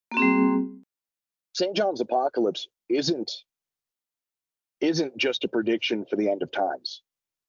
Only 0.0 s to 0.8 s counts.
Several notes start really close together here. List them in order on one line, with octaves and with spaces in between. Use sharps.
A#3 F#4 C4 G#4 G3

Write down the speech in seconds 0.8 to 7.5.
St. John's apocalypse isn't isn't just a prediction for the end of times.